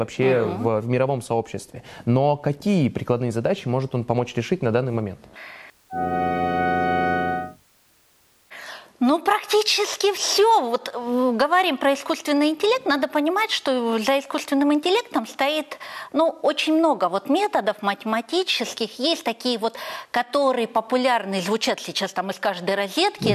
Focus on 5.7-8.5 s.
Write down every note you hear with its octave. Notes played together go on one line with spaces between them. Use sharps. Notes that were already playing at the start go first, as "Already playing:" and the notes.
F#1 F2 F#4 D#5 F#5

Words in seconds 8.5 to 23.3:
Ну, практически все. Вот э, говорим про искусственный интеллект, надо понимать, что за искусственным интеллектом стоит, ну, очень много вот методов математических. Есть такие вот, которые популярны, звучат сейчас там из каждой розетки, mm-hmm.